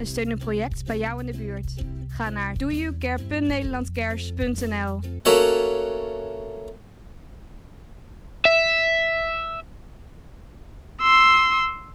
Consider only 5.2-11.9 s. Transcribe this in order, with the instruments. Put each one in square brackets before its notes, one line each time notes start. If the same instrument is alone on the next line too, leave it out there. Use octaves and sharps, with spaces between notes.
[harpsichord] A3 A#3 C#4 F#4 E5 F#5
[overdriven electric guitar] E5
[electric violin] C6 E6